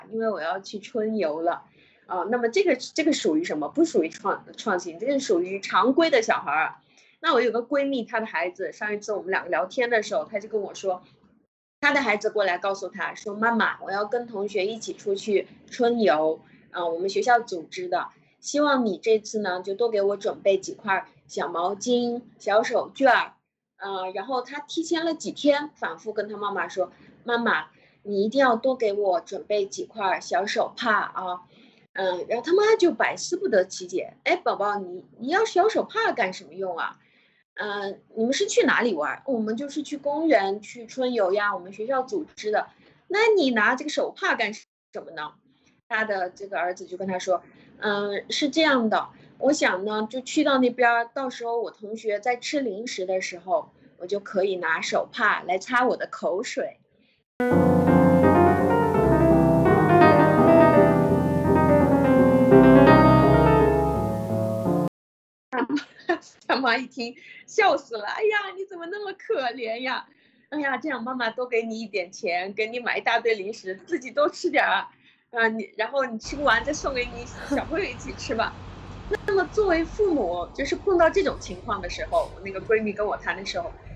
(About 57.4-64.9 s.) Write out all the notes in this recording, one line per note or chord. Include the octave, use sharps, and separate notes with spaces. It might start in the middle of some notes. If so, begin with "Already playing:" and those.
Already playing: B3
F#2 D3 F3
F#2 D3 F3 C4
F#2 D3 G3 D#4
F4
F#4
F#2 D3 G3 C5
A#4
A4
C#2 C3 E3 G3 A4
E4
D#4
E4
C#2 C3 E3 G3
G#2 D#3 G3 F#4
F#4
F4
G#2 D#3 G3 D#4
D4
D#4
E2 C3 E3 G3
E4
D#4
E2 C3 E3 G3 D4
F2 C3 D#3 G3
F2 C3 D#3 G3 D#4
D#4
D4
E2 B2 F#3 C#4
C#4
C4
E2 B2 F#3
C2 C3 E3 G3 C4
C4
C#4
C2 C3 E3 G3 D#4
C#2 C#3 E3
A#4
A4
C#2 C#3 E3 G#4
A2 F#3
A2 F#3
D3 F3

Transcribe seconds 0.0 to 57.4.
因为我要去春游了，啊，那么这个这个属于什么？不属于创创新，这个属于常规的小孩儿。那我有个闺蜜，她的孩子上一次我们两个聊天的时候，她就跟我说，她的孩子过来告诉她说：“妈妈，我要跟同学一起出去春游，啊，我们学校组织的，希望你这次呢就多给我准备几块小毛巾、小手绢儿呃。”，然后他提前了几天，反复跟他妈妈说：“妈妈，你一定要多给我准备几块小手帕啊。”嗯，然后他妈就百思不得其解：“哎，宝宝，你你要小手帕干什么用啊？嗯，你们是去哪里玩？我们就是去公园去春游呀，我们学校组织的。那你拿这个手帕干什么呢？”他的这个儿子就跟他说：“嗯，是这样的。”我想呢，就去到那边，到时候我同学在吃零食的时候，我就可以拿手帕来擦我的口水。